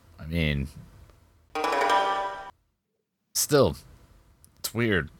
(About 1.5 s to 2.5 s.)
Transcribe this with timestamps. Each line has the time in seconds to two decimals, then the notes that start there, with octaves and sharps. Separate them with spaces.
1.55 D#3
1.64 E3
1.72 C#3
1.81 C3
1.90 G3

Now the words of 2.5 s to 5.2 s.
still, it's weird.